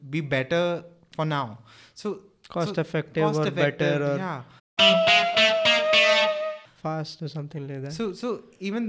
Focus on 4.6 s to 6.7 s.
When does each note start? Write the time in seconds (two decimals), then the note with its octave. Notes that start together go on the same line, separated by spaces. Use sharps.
4.79 G3 E5
5.08 G#3 F5
5.37 A3 E5
5.65 A#3 D#5
5.94 A3